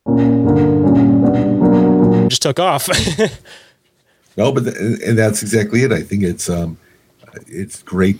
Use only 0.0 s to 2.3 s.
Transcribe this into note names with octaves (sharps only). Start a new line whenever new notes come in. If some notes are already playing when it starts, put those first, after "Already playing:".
A#2 A#3 C#4
G2 D3 A#3
A#2 G3 C#4
B2 G3 B3 D4
B2 F#3 A#3 D4
A#2 F#3 A#3